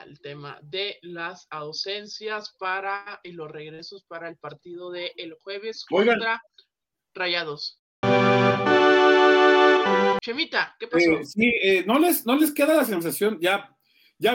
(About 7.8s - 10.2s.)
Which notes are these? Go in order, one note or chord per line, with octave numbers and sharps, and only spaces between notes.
B2 G3 D5
D4 F#4 A4
G3 B4